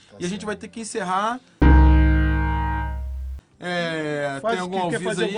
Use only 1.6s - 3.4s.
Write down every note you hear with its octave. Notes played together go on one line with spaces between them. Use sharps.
C2 G#2 D#3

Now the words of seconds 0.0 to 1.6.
e a gente vai ter que encerrar.